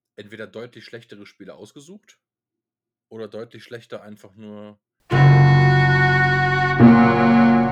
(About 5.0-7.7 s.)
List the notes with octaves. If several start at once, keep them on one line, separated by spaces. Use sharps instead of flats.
F#1 F4 F#4
A#2 F#3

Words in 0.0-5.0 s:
entweder deutlich schlechtere Spiele ausgesucht oder deutlich schlechter einfach nur